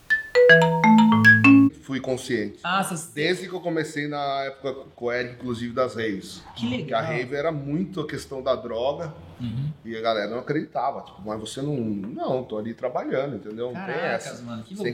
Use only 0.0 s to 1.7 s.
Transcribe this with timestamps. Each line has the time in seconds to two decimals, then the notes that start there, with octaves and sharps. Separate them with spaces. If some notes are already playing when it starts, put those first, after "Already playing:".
0.10 A6
0.35 B4
0.50 E3
0.62 A#5
0.84 A3
0.98 A#5
1.12 A2
1.25 G#6
1.44 C#4